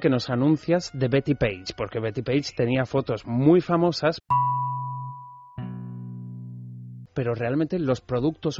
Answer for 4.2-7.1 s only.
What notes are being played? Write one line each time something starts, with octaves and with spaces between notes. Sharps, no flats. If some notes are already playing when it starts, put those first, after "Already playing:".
C3 B5 C#6
B2 F#3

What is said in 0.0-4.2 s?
que nos anuncias de Betty Page? Porque Betty Page tenía fotos muy famosas,